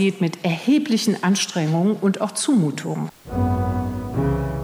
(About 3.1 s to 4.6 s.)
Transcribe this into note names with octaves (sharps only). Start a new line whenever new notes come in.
G#1 F#2 B3
C2 C#3 E3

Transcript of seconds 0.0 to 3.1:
geht mit erheblichen Anstrengungen und auch Zumutungen